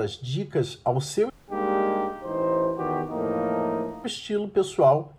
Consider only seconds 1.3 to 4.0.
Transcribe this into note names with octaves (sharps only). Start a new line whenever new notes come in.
G3 G#3 A#3 D4 D#4 G4
A1 E3 D#4 C5
E2 D#3 B3 F#4 G4
E2 A2 F3 A3 A#3 D#4